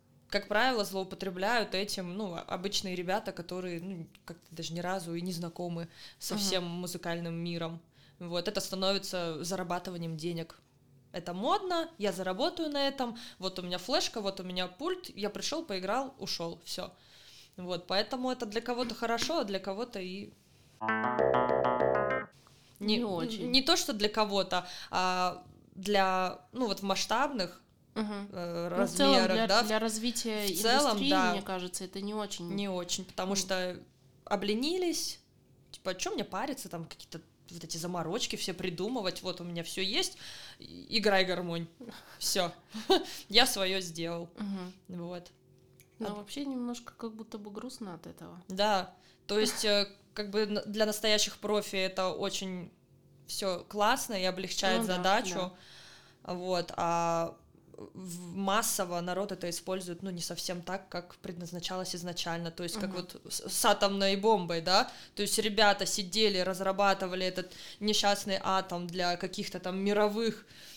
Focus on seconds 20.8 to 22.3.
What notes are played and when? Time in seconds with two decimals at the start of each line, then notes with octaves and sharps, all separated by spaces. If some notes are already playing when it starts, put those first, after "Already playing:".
Already playing: A2
20.89 A3
21.04 B2
21.19 C2
21.34 B2
21.49 C2
21.64 B2
21.80 C2
21.95 G#3
22.10 C4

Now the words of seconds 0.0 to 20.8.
как правило, злоупотребляют этим, ну, обычные ребята, которые, ну, как-то даже ни разу и не знакомы со всем музыкальным миром. Вот, это становится зарабатыванием денег. Это модно, я заработаю на этом, вот у меня флешка, вот у меня пульт, я пришел, поиграл, ушел, все. Вот, поэтому это для кого-то хорошо, а для кого-то и